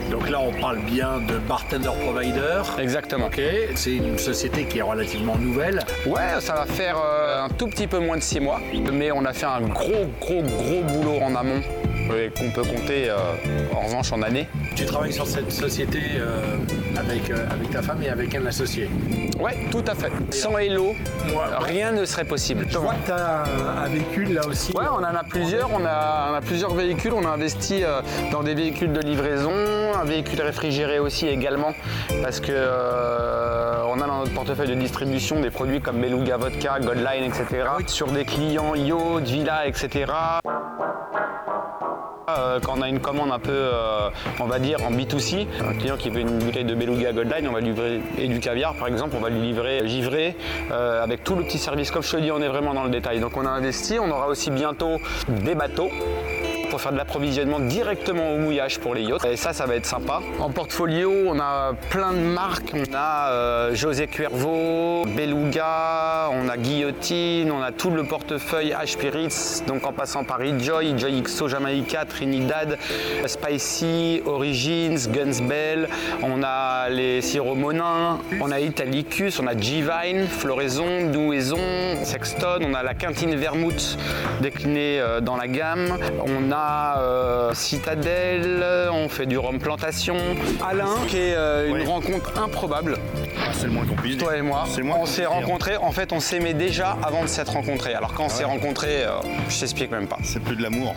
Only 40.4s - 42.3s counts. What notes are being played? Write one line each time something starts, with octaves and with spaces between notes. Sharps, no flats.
D#2 D3 F3
E2 C3 D#3 G3
G2 D#3 G#3 C#4 E4
G#2 E3 G3
E2 C#3 F#3